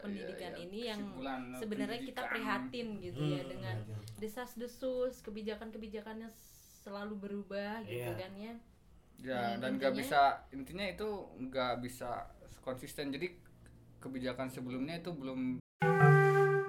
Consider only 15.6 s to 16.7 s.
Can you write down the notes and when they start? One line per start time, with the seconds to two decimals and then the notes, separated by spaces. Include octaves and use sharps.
15.82 E3 G4
16.00 D3